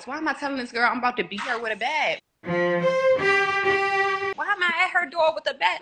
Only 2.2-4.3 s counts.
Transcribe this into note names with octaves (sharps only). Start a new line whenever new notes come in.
F3
C5
G4
G4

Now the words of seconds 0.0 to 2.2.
Why am I telling this girl I'm about to beat her with a bat?